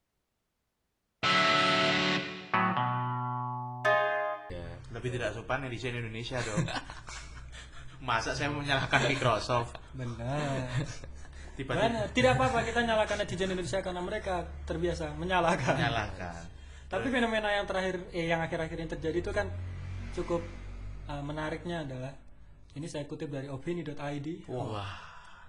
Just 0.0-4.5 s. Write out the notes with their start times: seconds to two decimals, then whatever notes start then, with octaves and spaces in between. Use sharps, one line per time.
1.24 D3 F#3 E5
2.54 A2 F#3 B3
2.77 B2
3.85 D#4 F4 G#4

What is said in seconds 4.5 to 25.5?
ya. lebih tidak sopan netizen Indonesia dong masa saya menyalahkan Microsoft Benar. tiba-tiba Dan tidak apa-apa kita nyalakan netizen Indonesia karena mereka terbiasa menyalahkan. menyalahkan Tapi fenomena yang terakhir, eh, yang akhir-akhir ini terjadi itu kan cukup uh, menariknya adalah ini saya kutip dari opini.id. Wah.